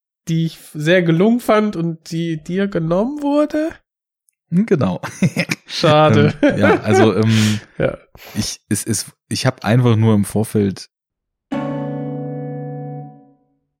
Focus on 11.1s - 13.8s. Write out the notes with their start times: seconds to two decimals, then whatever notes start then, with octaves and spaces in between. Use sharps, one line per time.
11.52 D3 A3 B3 C#4 D4